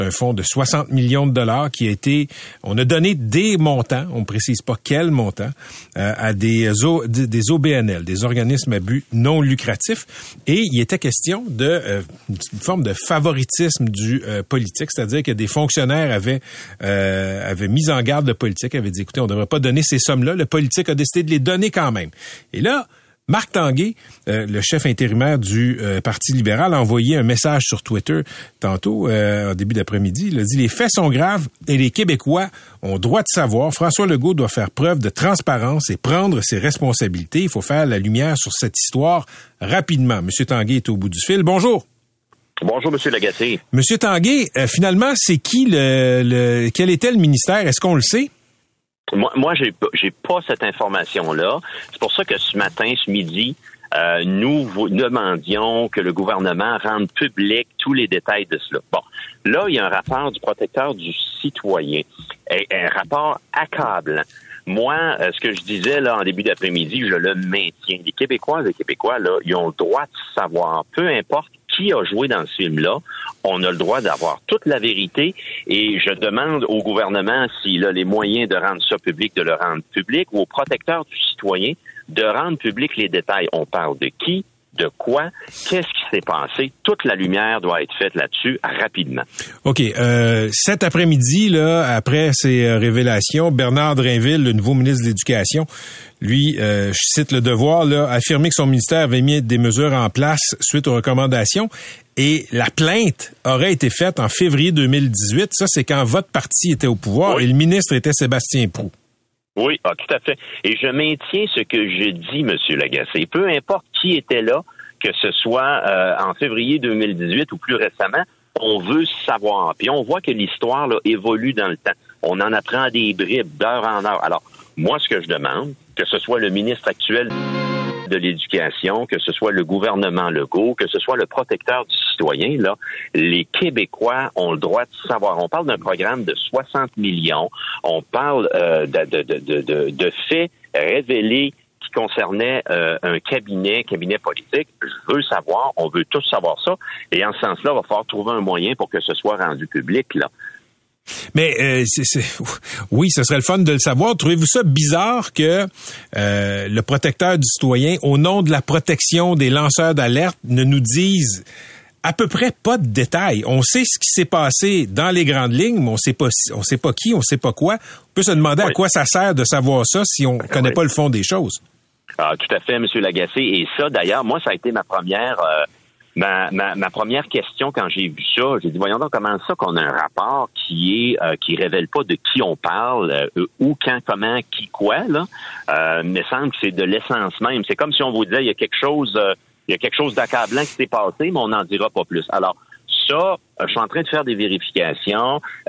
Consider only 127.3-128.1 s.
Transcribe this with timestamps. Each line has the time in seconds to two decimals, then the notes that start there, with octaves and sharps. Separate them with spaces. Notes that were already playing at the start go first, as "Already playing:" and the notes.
Already playing: C#3 G#3 C4 F4
127.54 C5
127.85 A#4